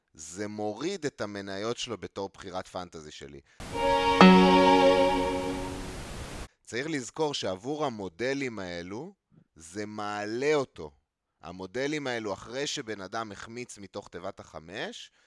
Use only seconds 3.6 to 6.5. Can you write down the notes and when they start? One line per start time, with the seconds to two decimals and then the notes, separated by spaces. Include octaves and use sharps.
3.74 C#4 A#4
4.21 F#3